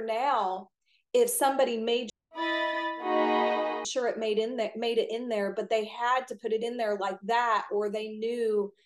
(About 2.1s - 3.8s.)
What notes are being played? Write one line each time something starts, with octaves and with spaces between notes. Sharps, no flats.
E4 D#5 B5 A6
A#3 D#4 F#4 G#4 D#5 B5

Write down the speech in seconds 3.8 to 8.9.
sure it made in that made it in there but they had to put it in there like that or they knew